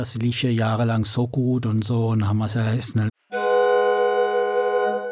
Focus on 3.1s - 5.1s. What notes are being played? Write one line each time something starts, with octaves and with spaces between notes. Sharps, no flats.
G#3 B4 F#5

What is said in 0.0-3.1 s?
Das lief ja jahrelang so gut und so. Und haben wir es ja